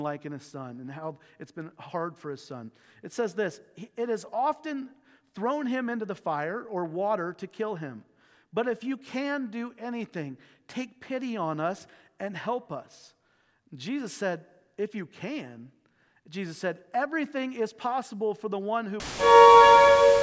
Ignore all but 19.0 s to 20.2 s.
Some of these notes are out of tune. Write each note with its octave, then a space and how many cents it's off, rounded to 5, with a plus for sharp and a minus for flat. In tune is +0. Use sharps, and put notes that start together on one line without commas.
A#4 +0 C#5 +25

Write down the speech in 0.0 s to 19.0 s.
like in his son and how it's been hard for his son. It says this It has often thrown him into the fire or water to kill him. But if you can do anything, take pity on us and help us. Jesus said, If you can, Jesus said, Everything is possible for the one who